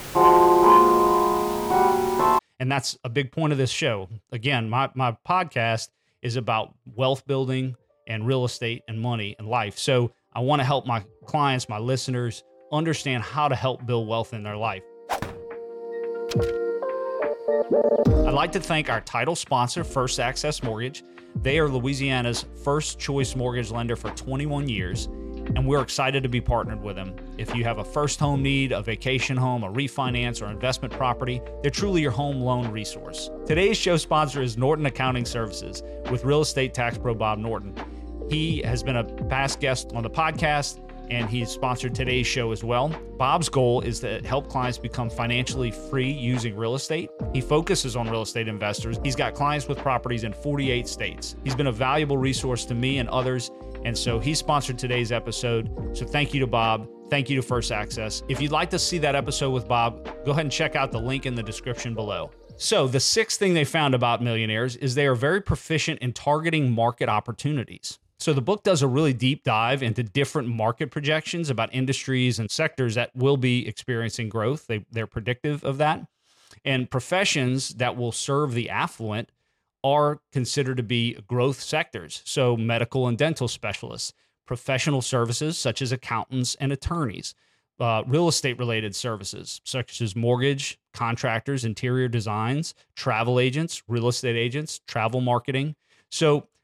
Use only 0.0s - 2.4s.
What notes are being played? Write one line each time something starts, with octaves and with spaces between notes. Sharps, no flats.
F3 G#3 F#4
G#3 A#3 B4 D#6
G3 F#4
C5 E5 A5 C#6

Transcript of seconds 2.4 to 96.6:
And that's a big point of this show. Again, my, my podcast is about wealth building and real estate and money and life. So I want to help my clients, my listeners, understand how to help build wealth in their life. I'd like to thank our title sponsor, First Access Mortgage. They are Louisiana's first choice mortgage lender for 21 years, and we're excited to be partnered with them. If you have a first home need, a vacation home, a refinance, or investment property, they're truly your home loan resource. Today's show sponsor is Norton Accounting Services with real estate tax pro Bob Norton. He has been a past guest on the podcast and he's sponsored today's show as well. Bob's goal is to help clients become financially free using real estate. He focuses on real estate investors. He's got clients with properties in 48 states. He's been a valuable resource to me and others, and so he sponsored today's episode. So thank you to Bob. Thank you to First Access. If you'd like to see that episode with Bob, go ahead and check out the link in the description below. So, the sixth thing they found about millionaires is they are very proficient in targeting market opportunities. So the book does a really deep dive into different market projections about industries and sectors that will be experiencing growth. They, they're predictive of that. And professions that will serve the affluent are considered to be growth sectors. So medical and dental specialists, professional services such as accountants and attorneys, uh, real estate related services such as mortgage, contractors, interior designs, travel agents, real estate agents, travel marketing. So